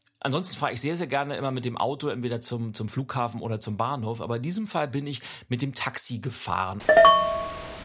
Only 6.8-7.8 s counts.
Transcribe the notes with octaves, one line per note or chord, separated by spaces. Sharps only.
D#5
E5
C#6